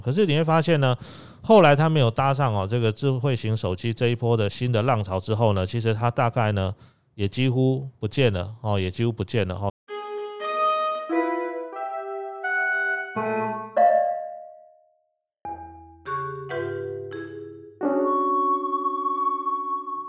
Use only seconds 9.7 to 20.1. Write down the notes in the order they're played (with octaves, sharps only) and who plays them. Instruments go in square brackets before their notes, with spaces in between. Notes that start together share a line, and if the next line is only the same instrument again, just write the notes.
[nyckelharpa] G#4
D#5 D#6
[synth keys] E4 F4 B4
G4 E5
[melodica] F#5
[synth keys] A#2 G#3 D#7 [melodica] A3
[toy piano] D5 D#5 F5
[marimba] E2
C#3 G4 G#4 C#6 F#6
G#2 F4 G4 B4 E5 F#5
E4 G#4
[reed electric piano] C#4 D4 F#4 [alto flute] G#4
[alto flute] C#6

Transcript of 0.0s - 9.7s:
可是你会发现呢，后来它没有搭上哦这个智慧型手机这一波的新的浪潮之后呢，其实它大概呢也几乎不见了哦，也几乎不见了哈。